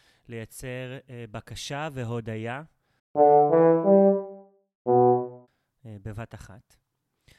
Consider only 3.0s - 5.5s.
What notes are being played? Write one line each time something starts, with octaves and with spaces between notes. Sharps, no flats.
D3
E3
G3
B2